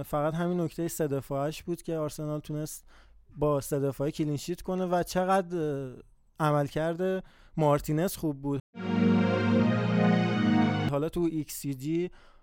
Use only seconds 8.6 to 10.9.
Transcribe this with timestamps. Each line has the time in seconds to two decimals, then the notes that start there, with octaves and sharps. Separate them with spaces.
8.73 G#2 F#3 A#3 A#4
9.12 C5
9.50 A#2 F3 G#3 D#5
9.89 F#5
10.29 G#2 D#3 A#3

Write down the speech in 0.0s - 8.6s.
فقط همین نکته سه دفاعش بود که آرسنال تونست با صدفای clean sheet کنه و چقدر عمل کرده مارتینز خوب بود.